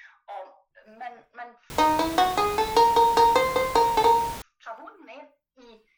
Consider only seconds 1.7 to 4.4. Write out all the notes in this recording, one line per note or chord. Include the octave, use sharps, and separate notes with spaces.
D#4
E4
F#4
G#4
A4
A#4
A#4
A#4
C5
C5
A#4
A4
A#4